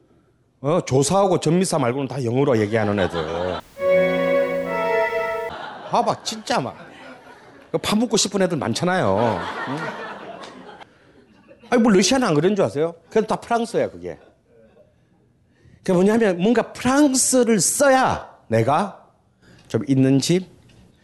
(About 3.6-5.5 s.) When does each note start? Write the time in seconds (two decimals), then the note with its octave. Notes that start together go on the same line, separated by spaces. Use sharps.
3.82 F2 F#4 B4 C#5
4.69 A4 A#4 E5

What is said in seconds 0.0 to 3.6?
어, 조사하고 전미사 말고는 다 영어로 얘기하는 애들